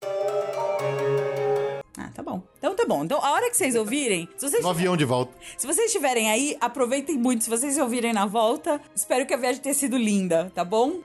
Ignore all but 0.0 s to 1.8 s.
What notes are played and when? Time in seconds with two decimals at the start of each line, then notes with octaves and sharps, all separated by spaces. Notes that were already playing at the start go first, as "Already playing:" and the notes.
0.02 G3 D5
0.21 C#3
0.28 E5
0.41 G3
0.53 D5
0.60 A#3
0.79 C#3 C#5
0.99 C#3
1.17 G3
1.36 C#3
1.56 A#3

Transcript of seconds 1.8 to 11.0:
Ah, tá bom. Então tá bom. Então, a hora que vocês ouvirem, se vocês, No avião de volta. se vocês estiverem aí, aproveitem muito. Se vocês ouvirem na volta, espero que a viagem tenha sido linda, tá bom?